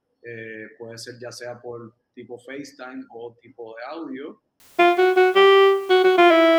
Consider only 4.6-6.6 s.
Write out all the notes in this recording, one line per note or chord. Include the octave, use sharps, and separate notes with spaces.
F4
F#4
F#4
G4
F#4
F#4
F4
E4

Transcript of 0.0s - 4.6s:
Eh, puede ser ya sea por tipo FaceTime o tipo de audio